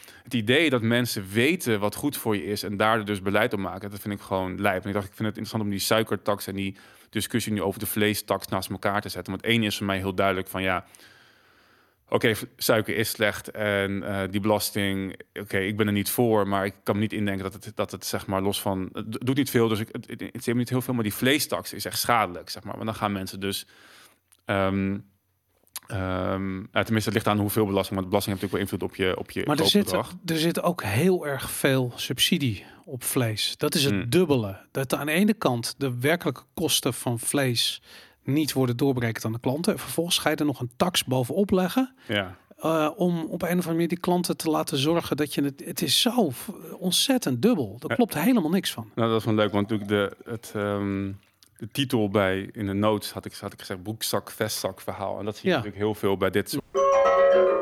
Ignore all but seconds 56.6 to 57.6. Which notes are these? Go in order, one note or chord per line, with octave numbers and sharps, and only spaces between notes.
G4 C#5 C#6
C#5 D5 E5 G5 A5 C6
A#4 E5 F5 G5 B5 C#6
G4 C#5 F5
F#4 B4 C5 D5 D#5
E4 G4 A4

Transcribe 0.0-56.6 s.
het idee dat mensen weten wat goed voor je is en daar dus beleid op maken, dat vind ik gewoon lijp. En ik dacht, ik vind het interessant om die suikertax en die discussie nu over de vleestax naast elkaar te zetten. Want één is voor mij heel duidelijk van ja, oké, suiker is slecht en eh, die belasting, oké, ik ben er niet voor, maar ik kan me niet indenken dat het, dat het zeg maar los van, het doet niet veel, dus ik, het, het, het niet heel veel, maar die vleestax is echt schadelijk, zeg maar. Want dan gaan mensen dus, ja, tenminste, het ligt aan hoeveel belasting, want belasting heeft natuurlijk wel invloed op je, op je Maar er zit, er zit ook heel erg veel subsidie op vlees. Dat is het Mm. dubbele. Dat aan de ene kant de werkelijke kosten van vlees niet worden doorberekend aan de klanten. En vervolgens ga je er nog een tax bovenop leggen. Ja. eh, om op een of andere manier die klanten te laten zorgen dat je het. Het is zo ontzettend dubbel. Daar Ja. klopt helemaal niks van. Nou, dat is wel leuk, want natuurlijk de, het, ehm, de titel bij in de notes had ik, had ik gezegd broekzak, vestzak verhaal. En dat zie je Ja. natuurlijk heel veel bij dit Mm.